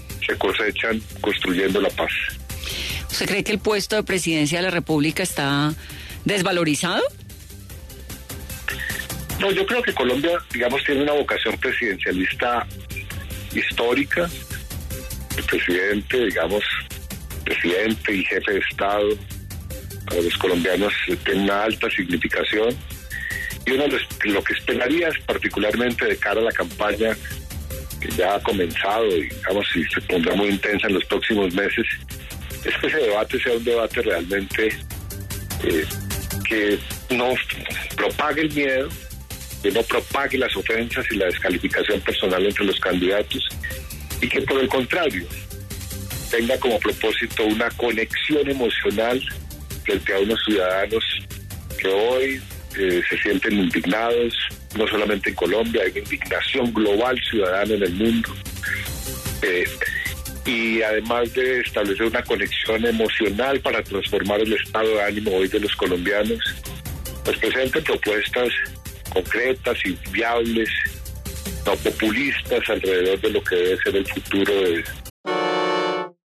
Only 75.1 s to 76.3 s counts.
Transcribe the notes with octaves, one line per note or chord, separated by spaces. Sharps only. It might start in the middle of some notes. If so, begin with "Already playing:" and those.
D#3 F3 F#3 F#4 A4 D5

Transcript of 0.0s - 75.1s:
se cosechan construyendo la paz. ¿Usted cree que el puesto de presidencia de la República está desvalorizado? No, yo creo que Colombia, digamos, tiene una vocación presidencialista histórica. El presidente, digamos, presidente y jefe de Estado, para los colombianos tiene una alta significación y uno lo que esperaría es particularmente de cara a la campaña que ya ha comenzado y digamos si se pondrá muy intensa en los próximos meses es que ese debate sea un debate realmente eh, que no propague el miedo, que no propague las ofensas y la descalificación personal entre los candidatos y que por el contrario tenga como propósito una conexión emocional frente a unos ciudadanos que hoy eh, se sienten indignados, no solamente en Colombia, hay indignación global ciudadana en el mundo. Eh, y además de establecer una conexión emocional para transformar el estado de ánimo hoy de los colombianos, pues presenten propuestas concretas y viables, no populistas alrededor de lo que debe ser el futuro de,